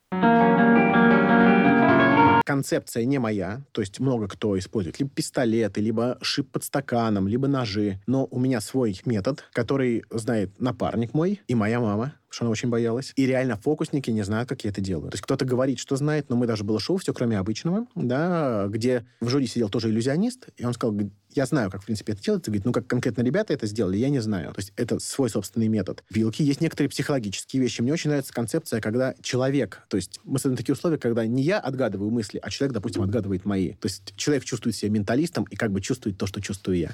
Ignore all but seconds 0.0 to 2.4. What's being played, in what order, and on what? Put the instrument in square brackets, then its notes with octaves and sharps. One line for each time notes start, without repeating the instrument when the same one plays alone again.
[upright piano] F#3
[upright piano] E3 [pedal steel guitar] A#3
[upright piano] F#3 [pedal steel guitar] C#4
[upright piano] G3 [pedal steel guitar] A#3
[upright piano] E3 [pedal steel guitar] G4
[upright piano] G3
[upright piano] F#3 [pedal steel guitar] A#3
[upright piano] G3 [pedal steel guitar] C#4
[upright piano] F#3 [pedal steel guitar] A#3
[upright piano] F#3
[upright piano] G3 [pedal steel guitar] G4
[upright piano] D3
[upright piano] C#3 [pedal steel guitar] A#3
[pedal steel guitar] E4
[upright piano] A#2
[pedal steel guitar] C#5
[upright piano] G2
[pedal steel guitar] A#4
[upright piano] A#2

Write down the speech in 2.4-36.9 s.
Концепция не моя, то есть много кто использует либо пистолеты, либо шип под стаканом, либо ножи. Но у меня свой метод, который знает напарник мой и моя мама что она очень боялась. И реально фокусники не знают, как я это делаю. То есть кто-то говорит, что знает, но мы даже было шоу «Все, кроме обычного», да, где в жюри сидел тоже иллюзионист, и он сказал, я знаю, как, в принципе, это делается. Говорит, ну, как конкретно ребята это сделали, я не знаю. То есть это свой собственный метод. В вилке есть некоторые психологические вещи. Мне очень нравится концепция, когда человек, то есть мы создаем такие условия, когда не я отгадываю мысли, а человек, допустим, отгадывает мои. То есть человек чувствует себя менталистом и как бы чувствует то, что чувствую я.